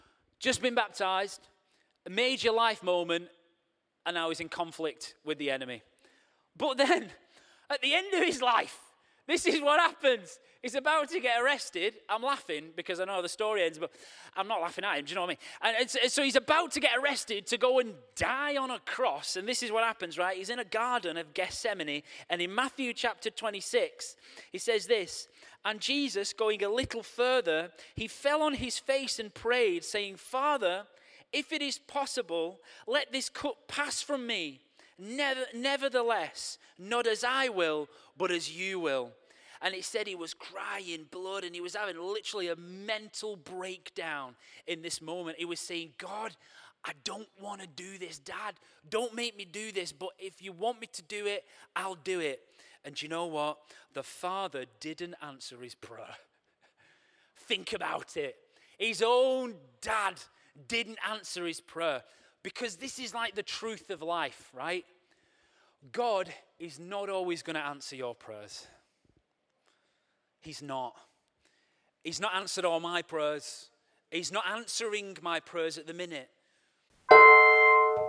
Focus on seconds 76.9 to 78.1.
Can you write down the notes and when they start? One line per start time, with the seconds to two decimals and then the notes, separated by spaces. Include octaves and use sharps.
77.11 A4 D#5 F#5 C6